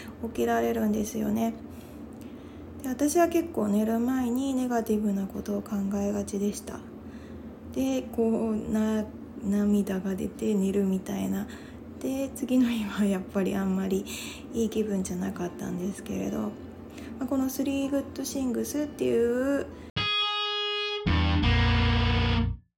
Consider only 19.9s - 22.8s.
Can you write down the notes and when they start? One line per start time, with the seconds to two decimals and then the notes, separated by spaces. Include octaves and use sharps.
19.97 G#4
21.06 E2 G2 E3
21.43 A#1 F2 A#3 B3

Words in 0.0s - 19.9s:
起きられるんですよね。で私は結構寝る前にネガティブなことを考えがちでした。でこうな涙が出て寝るみたいなで次の日はやっぱりあんまりいい気分じゃなかったんですけれど。まあ、この3 Good Things っていう、